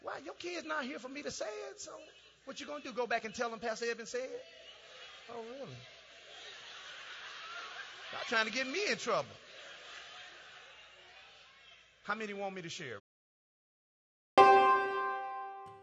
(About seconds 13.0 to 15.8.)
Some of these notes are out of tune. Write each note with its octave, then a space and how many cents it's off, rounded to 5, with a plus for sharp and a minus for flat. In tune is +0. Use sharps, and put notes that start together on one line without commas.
G4 +0 C5 +0